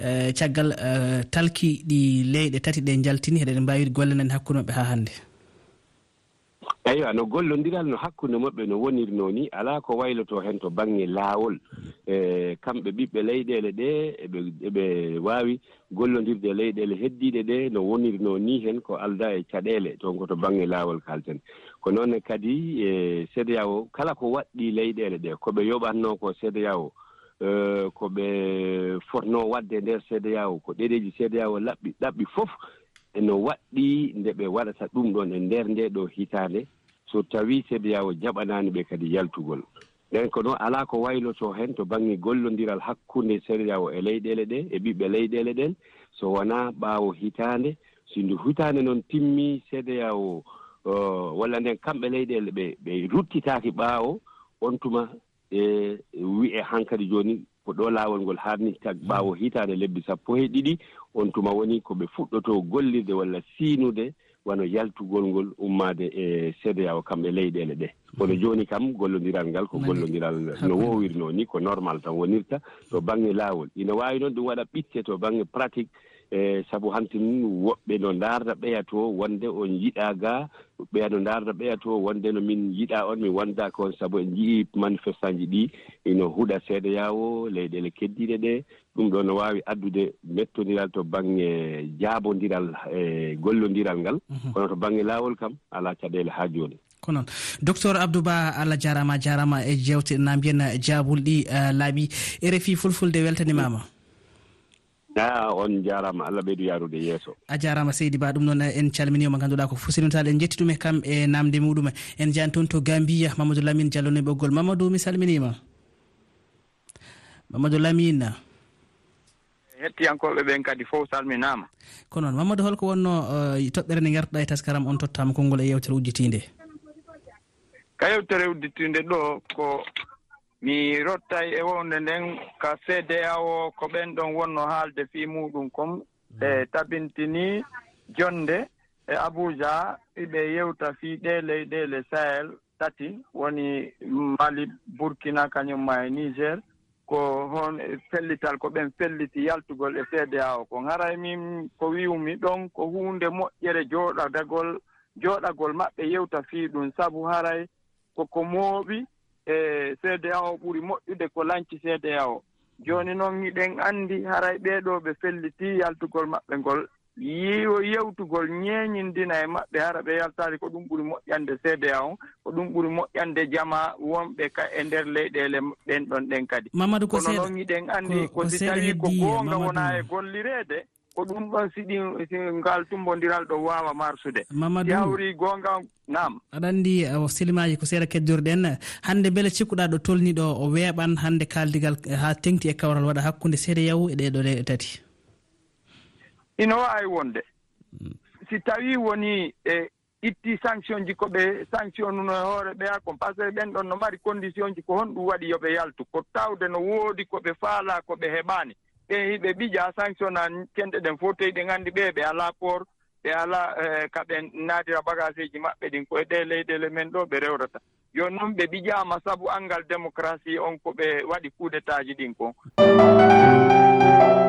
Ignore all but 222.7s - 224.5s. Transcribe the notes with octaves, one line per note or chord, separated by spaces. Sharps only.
A2 G3 D5
E5
F#5
G5
C3 F#3 F#5
G5
C3 F#3 G5
E5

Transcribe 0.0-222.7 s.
caggal talki ɗi leyɗe tati ɗe jaltini heɗeɗen mbawi wiide golle nani hakkude mabɓe ha hande eywa no gollondiral no hakkunde maɓɓe no wonirno ni alaa ko wayloto heen to baŋnge laawol. E kamɓe ɓiɓɓe leyɗeele ɗe eɓe eɓe waawi gollondirde e leyɗeele heddiiɗe ɗe no wonirno ni heen ko alda e caɗeele toon koto baŋnge laawol kaalten. Ko noon kadi e cda o kala ko waɗɗii leyɗeele ɗe ko ɓe yoɓatnoo ko cda o ko ɓe fotnoo waɗde e ndeer cda o ko ɗeɗeeji cda o laɓɓi ɗaɓɓi fof eno waɗɗi nde ɓe waɗata ɗum ɗon e nder nde ɗo hitaande so tawi sebiyawo jaɓanaani ɓe kadi yaltugol. Ɗen ko noon alaa ko wayloto heen to baŋnge gollondiral hakkunde sebiyawo e leyɗeele ɗe e ɓiɓɓe leyɗeele ɗen so wonaa ɓaawo hitaande so ndu hitaande noon timmii sedeyawo walla nden kamɓe leyɗeele ɓe ɓe ruttitaaki ɓaawo on tuma e wi'e han kadi jooni ko ɗo laawol ngol harni tag ɓaawo mm. hitaande lebbi sappo e ɗiɗi on tuma woni ko ɓe fuɗɗoto gollirde walla siinude wano yaltugol ngol ummaade e cda o kam e leyɗeele ɗee kono mm. jooni kam gollondiral ngal ko gollondiral no woowirnoo ni ko normal tan wonirta to baŋnge laawol ina waawi noon ɗum waɗa ɓitte to baŋnge pratique e sabu hantin woɓɓe no ndaarda ɓeya to wonde on yiɗa ga ɓeya no ndaarda ɓeya to wonde no min yiɗa on mi wonda kon sabu en njii manifestant ji ɗi ino huɗa seeɗa yawo leyɗele keddiɗe ɗe. Ɗum ɗo no waawi addude mettodiral to baŋnge jaabodiral e gollodiral ngal. Mhm. Kono to baŋnge laawol kam alaa caɗeele haa jooni. Ko noon. Docteur abdouba allah jarama jarama e jewte na mbiyen jaabulɗi e laaɓi. E Rfi fulfulde weltanimama a on jarama allah ɓeydu yarude yesso a jarama seydi ba ɗum noon en calminima ganduɗa ko fusinotade en jetti ɗum e kam e namde muɗum. En jani toon to gambiya mamadou lamine diallone ɓoggol. Mamadou mi salminima. Mamadou lamine. E hettiyankoɓe ɓen kadi fof salminama ko noon mamadou holko wonno eh, toɓɓere nde garɗa e taskaram on tottama konngol e yewtere udditinde ka yewtere udditinde ɗo ko mi rottay e wonde nden ka cda o ko ɓen ɗon wonno haalde fii muɗum kom. E tabintini jonde e abuja iɓe yewta fii ɗe leyɗele sahel tati. Woni mali burkina kañumma e niger. Ko hon fellital ko ɓen felliti yaltugol e cda o ko haray min ko wiwmi ɗon ko hunde moƴƴere jooɗadagol jooɗagol maɓɓe yewta fii ɗum sabu haray. Koko mooɓi e cda o ɓuri moƴƴude ko lanci cda o. Jooni noon hiɗen anndi haray ɓeeɗo ɓe felliti yaltugol maɓɓe ngol. Yiwo yewtugol ñeeñindina e maɓɓe hara ɓe yaltaade ko ɗum ɓuri moƴƴande cda on ko ɗum ɓuri moƴƴande jama wonɓe ka e ndeer leyɗeele ɓen ɗon ɗen kadi. Mamadou kono noon hiɗen anndi ko si tawii ko goonga wonaa e gollireede ko ɗum ɗon siɗi ngal tumbodiral ɗo wawa marsude. Mamadou yawri gonga nam aɗa andi e, silimaji ko seeɗa keddorɗen hande beele cikkuɗa ɗo tolni ɗo o weeɓan hande kaldigal e, ha tengti e kawral waɗa hakkude seeɗa yawu e ɗeɗo ɗe tati. Ina wawi wonde. Mm. Si tawi woni e itti sanction ji ko ɓe sanction e hoore ɓeya kon par ce que ɓen ɗon no mari condition ji ko honɗum waɗi yoɓe yaltu. Ko tawde no woodi ko ɓe faala ko ɓe heɓaani. ƴeehi ɓe ɓija sanction an kenɗe ɗen fof toyi ɗen anndi ɓe ɓe alaa poor ɓe alaa e, ka ɓe naatira bagageji maɓɓe ɗin koye ɗe leyɗele men ɗo ɓe rewrata. Jooni noon ɓe ɓijaama sabu anngal démocratie on ko ɓe waɗi kuudetaji ɗin kon